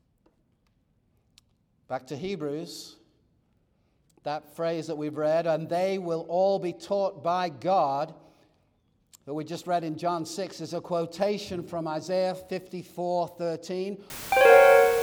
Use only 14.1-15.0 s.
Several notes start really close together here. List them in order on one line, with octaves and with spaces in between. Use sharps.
G5 C5 C#5 A#4 F#5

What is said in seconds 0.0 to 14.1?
Back to Hebrews, that phrase that we've read, and they will all be taught by God, that we just read in John 6, is a quotation from Isaiah 54 13.